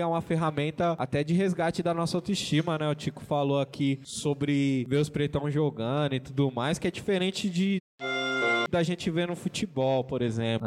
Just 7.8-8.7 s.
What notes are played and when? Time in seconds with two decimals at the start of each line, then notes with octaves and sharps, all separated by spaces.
8.01 C3 F5
8.41 A#2